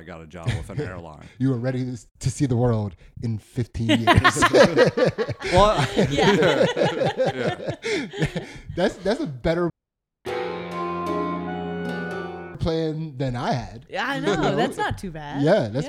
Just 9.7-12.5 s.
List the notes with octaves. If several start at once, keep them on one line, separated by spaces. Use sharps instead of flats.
F2 A2 F#4 G#4 B4 G5
B3 F4 G4
G#3 C#4 D4 E4
F#5 F#6
G3 B3 G#4
F#3 F#4 G4